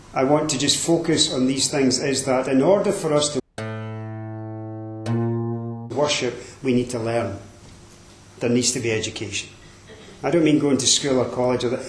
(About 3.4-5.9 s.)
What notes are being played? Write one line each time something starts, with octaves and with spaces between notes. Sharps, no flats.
A2
A#2